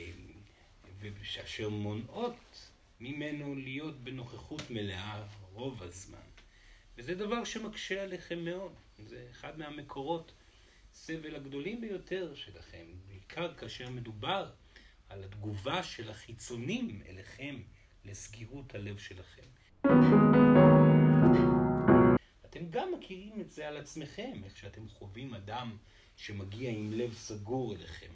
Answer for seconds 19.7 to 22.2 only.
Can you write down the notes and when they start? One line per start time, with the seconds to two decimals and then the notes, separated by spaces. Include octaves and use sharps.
19.84 C#4
19.89 D#2 D#3 F#3 B3
20.12 G#3
20.33 B3
20.55 D#2 D#3 F#3 C#5
21.22 C#2 B2 F#3
21.88 C#2 B2 F#3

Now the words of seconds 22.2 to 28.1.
אתם גם מכירים את זה על עצמכם, איך שאתם חווים אדם שמגיע עם לב סגור אליכם.